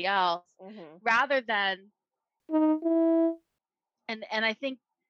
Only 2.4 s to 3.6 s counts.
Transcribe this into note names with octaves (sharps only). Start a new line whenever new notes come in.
D#4
E4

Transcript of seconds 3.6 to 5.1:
and and i think